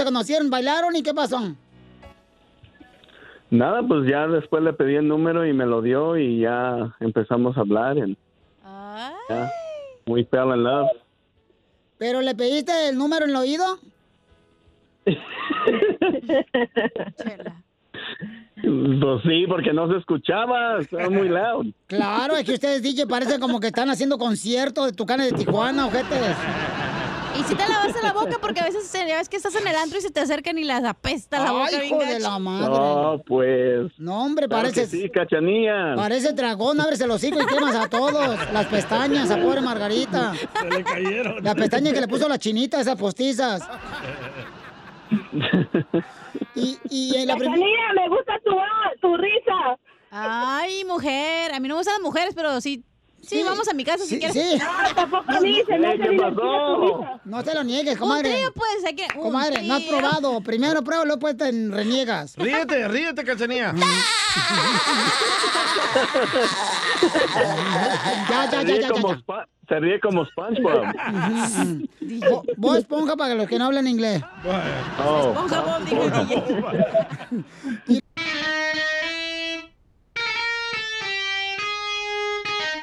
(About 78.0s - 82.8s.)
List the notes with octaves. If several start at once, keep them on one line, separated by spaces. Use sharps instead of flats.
E4
D#4
D4
D#4
D#4
E4
A#4
A4
A#4
A4
G4
G#4
G#4
D#4